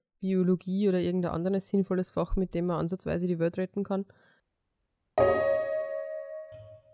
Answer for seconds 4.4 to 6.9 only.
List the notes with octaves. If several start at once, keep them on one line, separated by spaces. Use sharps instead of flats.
C#5 D#5